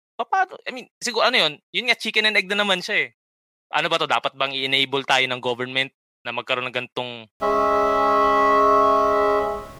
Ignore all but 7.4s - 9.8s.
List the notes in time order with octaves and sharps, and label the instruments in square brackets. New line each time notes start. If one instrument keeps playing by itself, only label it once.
[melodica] G#3 C#4 E5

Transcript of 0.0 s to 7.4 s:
paano, I mean, siguro ano yun, yun nga chicken and egg na naman siya eh. Ano ba to, dapat bang i-enable tayo ng government na magkaroon ng gantong